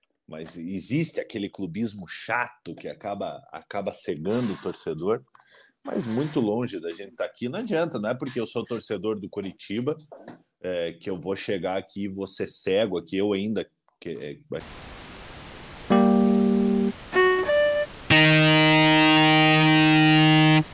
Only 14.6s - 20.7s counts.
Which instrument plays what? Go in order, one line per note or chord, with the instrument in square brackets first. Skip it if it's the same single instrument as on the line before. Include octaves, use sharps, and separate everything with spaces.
[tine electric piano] G3 A#3 G4
[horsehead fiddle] F#4
D5
[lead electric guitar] D#3 D#4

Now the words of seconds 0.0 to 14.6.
mas existe aquele clubismo chato que acaba, acaba cegando o torcedor, mas muito longe da gente estar tá aqui. Não adianta, não é porque eu sou torcedor do Curitiba é, que eu vou chegar aqui e vou ser cego aqui, eu ainda, que, a